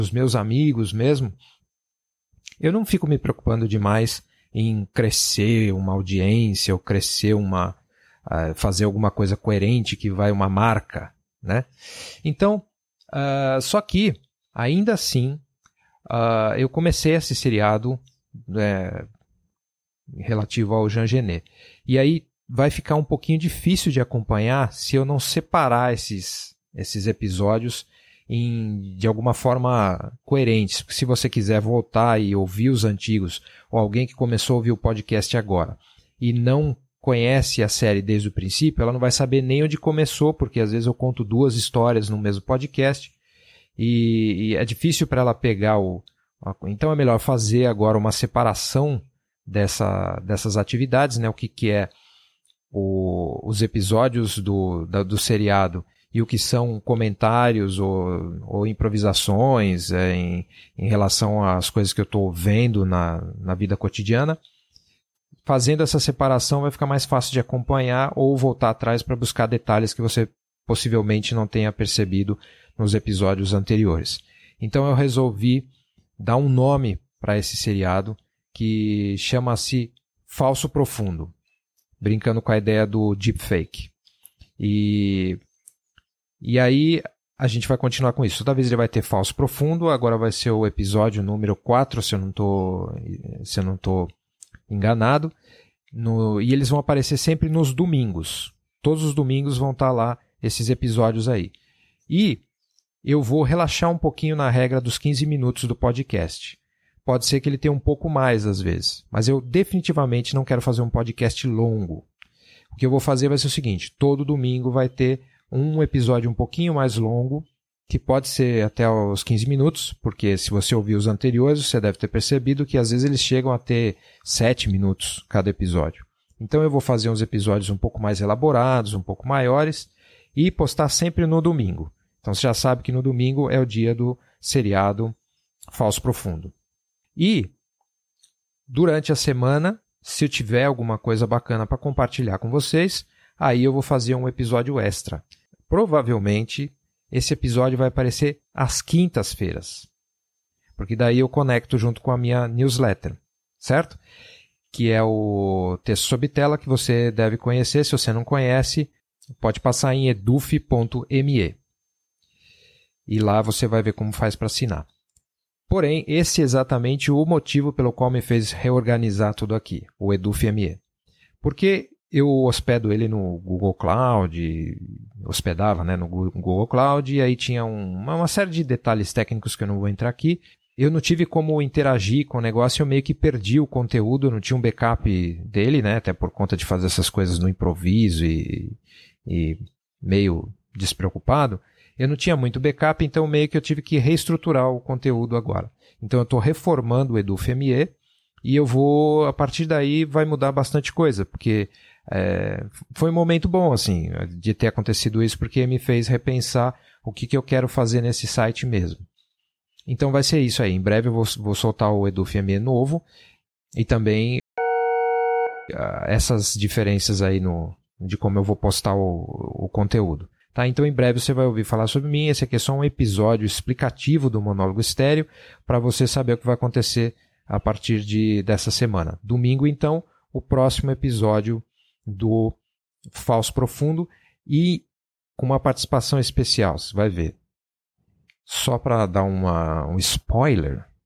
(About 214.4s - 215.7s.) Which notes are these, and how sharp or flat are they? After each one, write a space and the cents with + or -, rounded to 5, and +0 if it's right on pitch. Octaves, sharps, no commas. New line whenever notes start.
A#4 +0 F#5 +10